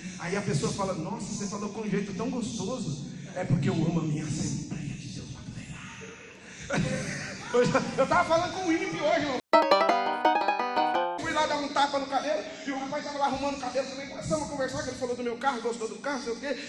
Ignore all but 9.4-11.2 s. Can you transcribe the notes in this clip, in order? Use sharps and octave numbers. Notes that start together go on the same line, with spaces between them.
D#4 E5
C#5
G3 D5
E5
B3 F5
D#3
D#4 F#5
G#5
G3
G#5
B3
D#3 F#5
F3 G5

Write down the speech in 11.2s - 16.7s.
Fui lá dar um tapa no cabelo e o rapaz estava lá arrumando o cabelo também. Começamos a conversar, que ele falou do meu carro, gostou do carro, sei o quê.